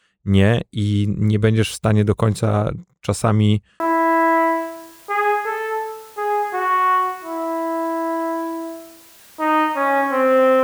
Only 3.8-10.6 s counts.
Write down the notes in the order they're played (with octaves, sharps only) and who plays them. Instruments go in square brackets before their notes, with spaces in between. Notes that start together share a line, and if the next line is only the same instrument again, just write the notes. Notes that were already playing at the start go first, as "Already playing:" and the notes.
Already playing: [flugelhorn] E4
G#4
A4
G#4
F#4
E4
D#4
C#4
C4